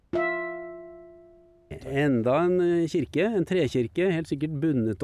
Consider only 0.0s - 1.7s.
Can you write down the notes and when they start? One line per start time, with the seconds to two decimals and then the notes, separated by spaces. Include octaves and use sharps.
0.13 F4 E5